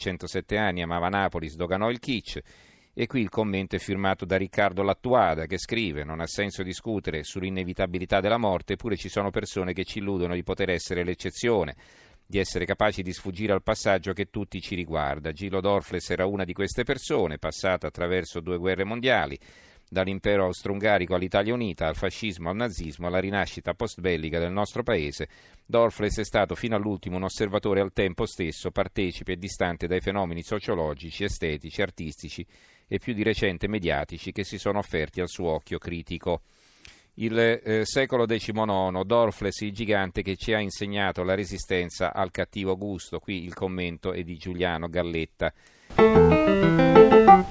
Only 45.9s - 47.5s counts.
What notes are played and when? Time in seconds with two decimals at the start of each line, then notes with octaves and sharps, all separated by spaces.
45.99 A3 A4
46.15 E2 A4
46.32 D#4
46.47 G3
46.63 E3
46.79 C4
46.95 A3 A4
47.11 A3 A4
47.27 F#3 G4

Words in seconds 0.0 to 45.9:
107 anni, amava Napoli, sdoganò il kitsch. E qui il commento è firmato da Riccardo Lattuada che scrive: Non ha senso discutere sull'inevitabilità della morte, eppure ci sono persone che ci illudono di poter essere l'eccezione, di essere capaci di sfuggire al passaggio che tutti ci riguarda. Gilo Dorfles era una di queste persone, passata attraverso due guerre mondiali dall'impero austro-ungarico all'Italia unita, al fascismo, al nazismo, alla rinascita post-bellica del nostro paese, Dorfles è stato fino all'ultimo un osservatore al tempo stesso, partecipe e distante dai fenomeni sociologici, estetici, artistici e più di recente mediatici che si sono offerti al suo occhio critico. Il eh, secolo XIX, Dorfles, il gigante che ci ha insegnato la resistenza al cattivo gusto. Qui il commento è di Giuliano Galletta.